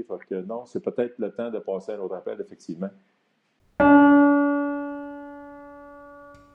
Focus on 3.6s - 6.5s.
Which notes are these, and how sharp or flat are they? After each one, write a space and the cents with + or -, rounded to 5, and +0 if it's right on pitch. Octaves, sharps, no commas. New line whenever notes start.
D4 -45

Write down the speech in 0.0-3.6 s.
Fait que non, c'est peut-être le temps de passer à un autre appel, effectivement.